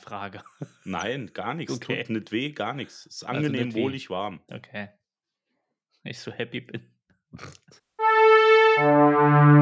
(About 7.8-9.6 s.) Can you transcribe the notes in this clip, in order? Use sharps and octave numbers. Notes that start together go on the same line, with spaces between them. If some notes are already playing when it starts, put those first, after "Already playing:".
A4
D3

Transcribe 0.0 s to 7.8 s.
Frage. Nein, gar nichts. Okay. Tut nicht weh, gar nichts. Ist Also angenehm, weh. wohlig warm. Okay. Ich so happy bin.